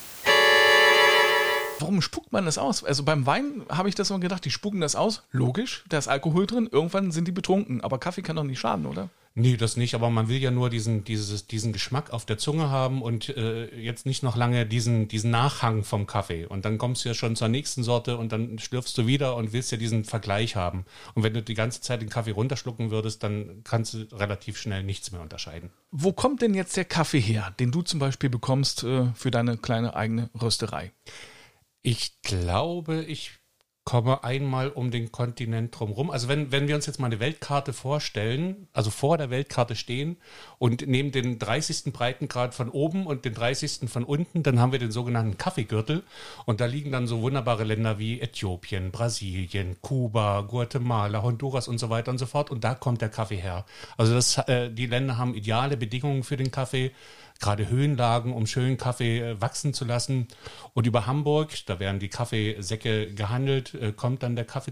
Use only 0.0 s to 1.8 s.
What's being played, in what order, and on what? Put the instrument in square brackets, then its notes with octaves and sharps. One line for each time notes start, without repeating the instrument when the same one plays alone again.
[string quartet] F#4 G#4 A4 C#5 D5 B5